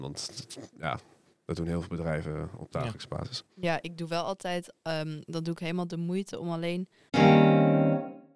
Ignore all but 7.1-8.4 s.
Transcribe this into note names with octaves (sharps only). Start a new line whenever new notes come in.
D#3 F3 G3 A#3 C4 C#4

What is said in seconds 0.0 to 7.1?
Want ja, dat doen heel veel bedrijven op dagelijkse basis. Ja, ik doe wel altijd, um, dan doe ik helemaal de moeite om alleen